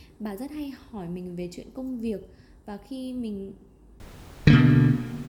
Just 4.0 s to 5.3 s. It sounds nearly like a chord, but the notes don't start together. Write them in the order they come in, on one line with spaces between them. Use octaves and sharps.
D3 A#3 B2